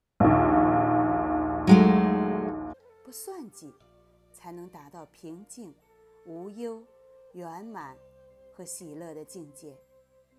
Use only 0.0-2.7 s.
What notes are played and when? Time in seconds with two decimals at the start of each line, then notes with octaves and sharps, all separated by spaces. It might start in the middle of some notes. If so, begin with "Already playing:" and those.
0.20 A#1 D#2
1.67 F#3 G#3 A3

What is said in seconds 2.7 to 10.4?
不算计，才能达到平静、无忧、圆满。和喜乐的境界，